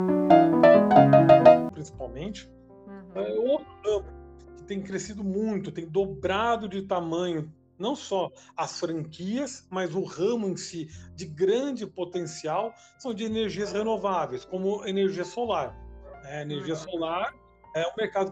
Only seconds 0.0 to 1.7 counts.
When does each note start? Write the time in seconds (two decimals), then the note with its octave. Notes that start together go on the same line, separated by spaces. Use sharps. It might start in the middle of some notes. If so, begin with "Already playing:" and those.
Already playing: F#3
0.08 D4
0.30 E3 D#5 F5
0.53 B3
0.63 D5 E5
0.74 G#3
0.91 F#5
0.96 C#3 D#5 F5
1.13 D#5 F5
1.18 E3
1.29 D#5 F5
1.40 B3
1.45 D#5 F5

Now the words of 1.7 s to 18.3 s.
principalmente. Uhum. É, outro ramo tem crescido muito, tem dobrado de tamanho, não só as franquias, mas o ramo em si, de grande potencial, são de energias renováveis, como energia solar. É, energia uhum. solar é um mercado